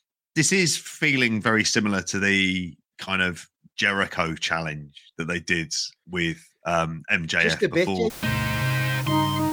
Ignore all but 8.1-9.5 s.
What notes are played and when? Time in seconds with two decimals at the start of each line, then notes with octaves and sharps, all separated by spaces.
8.23 D2 B2 A3 D#4 C5
8.61 C3
9.07 G2 C#3 D#4 C6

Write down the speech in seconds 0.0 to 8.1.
this is feeling very similar to the kind of Jericho challenge that they did with um, MJF Just a bit, before.